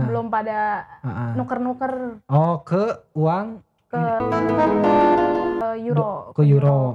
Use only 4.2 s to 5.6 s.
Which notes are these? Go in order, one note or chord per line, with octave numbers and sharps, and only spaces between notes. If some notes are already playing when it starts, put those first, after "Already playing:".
Already playing: A2 B3
E3 E4
B3
D#4
G#3
D4 F4
F4
F4
F4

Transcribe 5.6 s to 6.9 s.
euro ke euro.